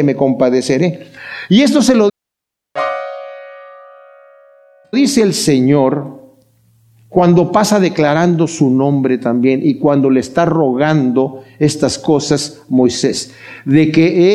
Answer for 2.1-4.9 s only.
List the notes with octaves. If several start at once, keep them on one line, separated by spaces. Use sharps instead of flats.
C#5 D#5 F5 F#5 C6 D6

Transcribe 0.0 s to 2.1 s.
me compadeceré. Y esto se lo